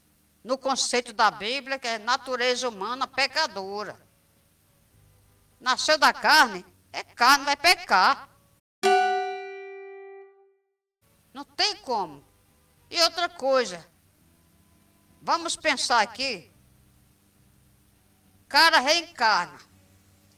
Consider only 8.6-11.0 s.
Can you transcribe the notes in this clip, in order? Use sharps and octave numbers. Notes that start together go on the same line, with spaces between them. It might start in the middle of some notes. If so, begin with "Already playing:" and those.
G4 F#5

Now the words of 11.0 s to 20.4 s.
Não tem como. E outra coisa, vamos pensar aqui, cara reencarna.